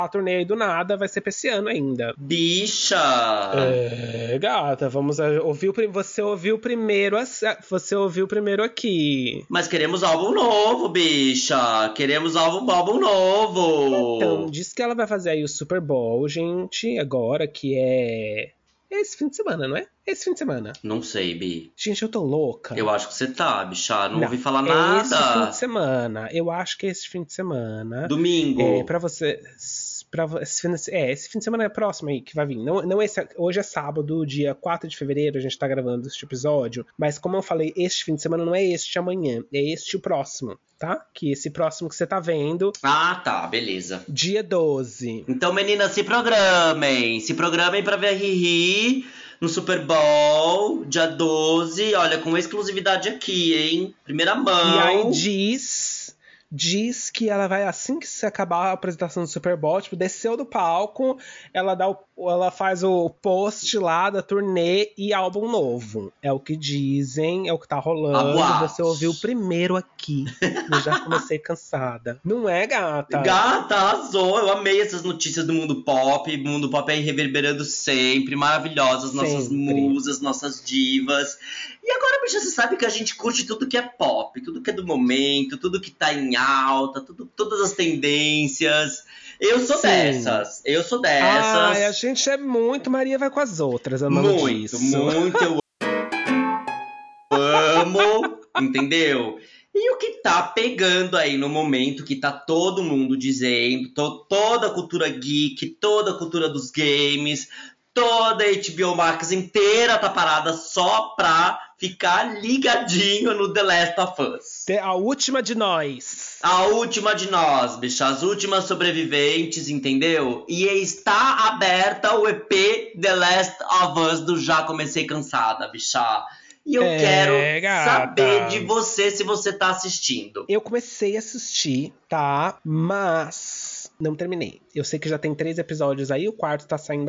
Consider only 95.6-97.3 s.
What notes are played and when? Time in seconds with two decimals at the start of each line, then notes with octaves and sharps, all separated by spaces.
95.81 G#3 A#3 D#4 E4 B4
96.12 E4 G5 G#5
96.25 F#3 A3 C4
96.67 G#5